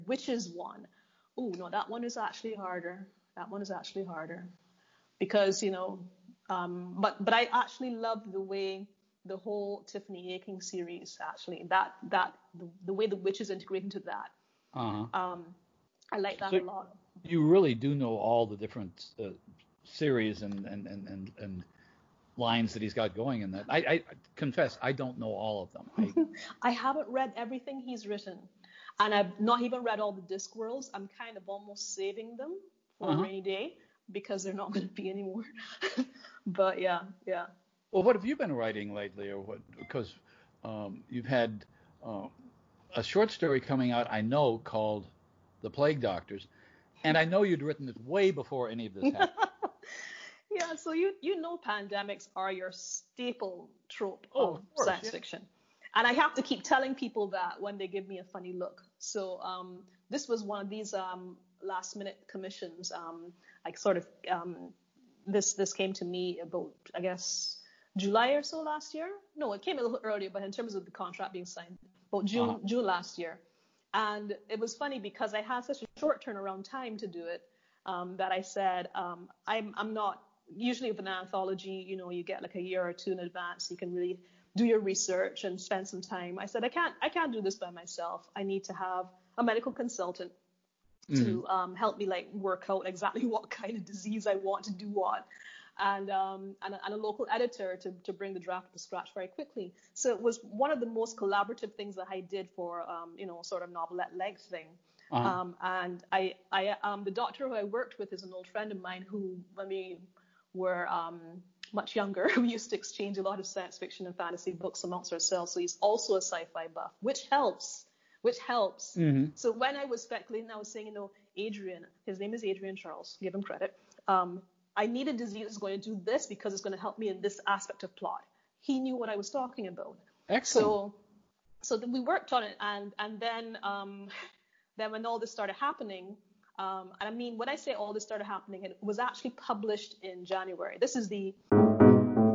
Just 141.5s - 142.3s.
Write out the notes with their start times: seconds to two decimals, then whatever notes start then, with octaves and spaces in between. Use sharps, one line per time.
141.52 G#2
141.57 A2
141.80 G#2 B2
142.17 A2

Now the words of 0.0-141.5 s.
Witches one, oh no, that one is actually harder. That one is actually harder because you know, um, but but I actually love the way the whole Tiffany Aching series actually that that the, the way the witches integrate into that. Uh-huh. Um, I like that so a lot. You really do know all the different uh, series and, and, and, and, and lines that he's got going in that. I, I confess I don't know all of them. I, I haven't read everything he's written, and I've not even read all the Discworlds. I'm kind of almost saving them for uh-huh. a rainy day because they're not going to be anymore. but yeah, yeah. Well, what have you been writing lately, or what? Because um, you've had uh, a short story coming out, I know, called "The Plague Doctors," and I know you'd written it way before any of this happened. yeah, so you you know pandemics are your staple trope oh, of, course, science yeah. fiction. And I have to keep telling people that when they give me a funny look. So um, this was one of these um, last minute commissions. Um, like sort of um, this this came to me about I guess July or so last year. No, it came a little earlier, but in terms of the contract being signed, about June, uh-huh. June last year. And it was funny because I had such a short turnaround time to do it um, that I said, um, I'm, I'm not, usually with an anthology, you know, you get like a year or two in advance. You can really do your research and spend some time. I said, I can't, I can't do this by myself. I need to have a medical consultant mm. to um, help me like work out exactly what kind of disease I want to do what and, um, and, a, and, a, local editor to, to bring the draft to scratch very quickly. So it was one of the most collaborative things that I did for, um, you know, sort of novelette length thing. Uh-huh. Um, and I, I, um, the doctor who I worked with is an old friend of mine who, when we were um, much younger, we used to exchange a lot of science fiction and fantasy books amongst ourselves. So he's also a sci-fi buff, which helps which helps. Mm-hmm. So when I was speculating, I was saying, you know, Adrian, his name is Adrian Charles, give him credit. Um, I need a disease that's going to do this because it's going to help me in this aspect of plot. He knew what I was talking about. Excellent. So, so then we worked on it, and and then um, then when all this started happening, um, and I mean when I say all this started happening, it was actually published in January. This is the